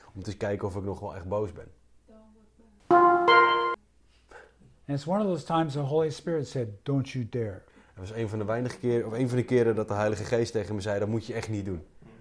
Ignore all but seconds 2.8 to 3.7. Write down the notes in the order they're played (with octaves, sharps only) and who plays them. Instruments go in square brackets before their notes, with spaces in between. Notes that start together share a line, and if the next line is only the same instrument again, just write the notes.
[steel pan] F4
A#4 C6